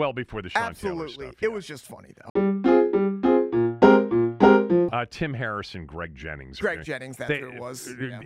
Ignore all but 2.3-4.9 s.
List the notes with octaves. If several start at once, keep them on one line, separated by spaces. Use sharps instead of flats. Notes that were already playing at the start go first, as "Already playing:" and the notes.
G3
C4 F4 G#4
G3
C4 F4 G#4
A#2
G#3 C4 G4 A#4
A#2
G#3 C4 G4 A#4
F3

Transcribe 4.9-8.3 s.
Uh, Tim Harrison, Greg Jennings. Greg gonna- Jennings, that's they- who it was, uh, yeah.